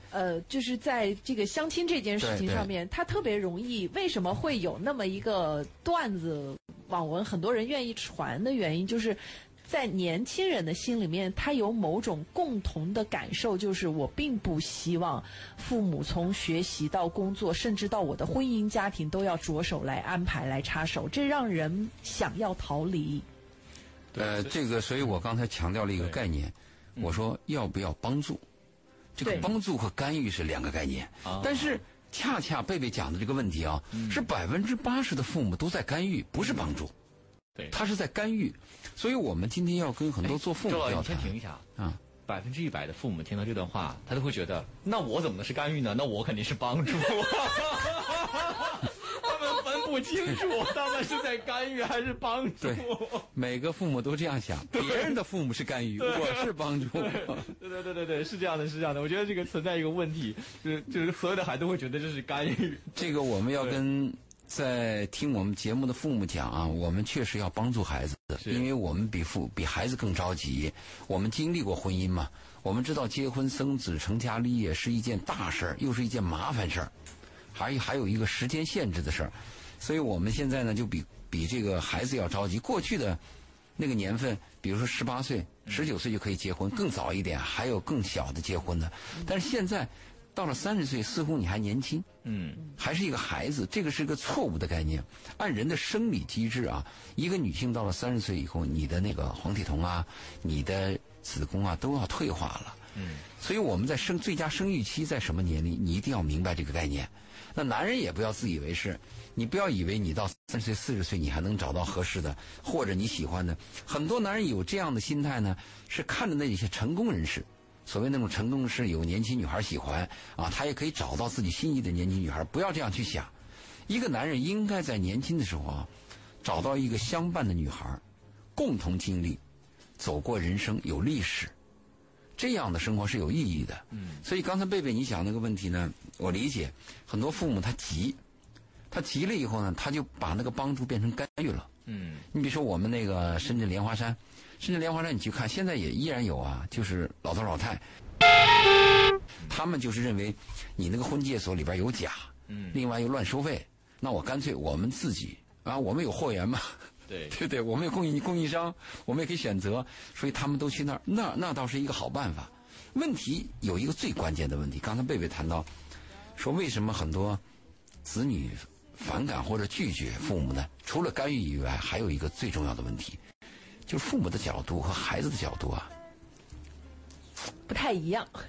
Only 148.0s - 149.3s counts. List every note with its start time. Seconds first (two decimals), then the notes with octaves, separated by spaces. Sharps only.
148.21 G#4 A4 F5
148.46 A#5
148.64 G4